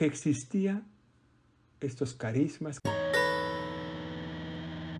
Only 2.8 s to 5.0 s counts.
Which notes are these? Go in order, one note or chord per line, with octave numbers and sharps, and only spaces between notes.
E2 D#4 C#5 A#5
A4 B4 B5 A#6